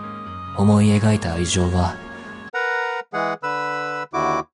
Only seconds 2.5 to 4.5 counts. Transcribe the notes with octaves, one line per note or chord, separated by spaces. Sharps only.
A#4 B4 F#5 A#5
E3 G#3 G#4 F#5
D3 B4 B5 E6
D#2 D3 E4 F#4 D6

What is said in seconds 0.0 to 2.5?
思い描いた愛情は、